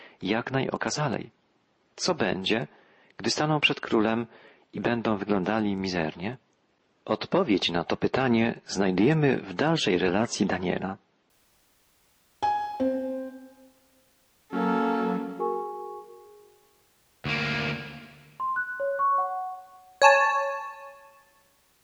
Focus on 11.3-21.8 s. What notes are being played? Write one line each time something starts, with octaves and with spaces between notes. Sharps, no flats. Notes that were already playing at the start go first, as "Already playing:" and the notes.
G#5
C4
F#3 A#3 C#4 A4
F#4 G#4 A#4 G#5 C#6
D2 A#3
C6
F#6
C#5
C#6
F#5
C#5 G#5 A5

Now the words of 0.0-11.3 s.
jak najokazalej. Co będzie, gdy staną przed królem i będą wyglądali mizernie? Odpowiedź na to pytanie znajdujemy w dalszej relacji Daniela.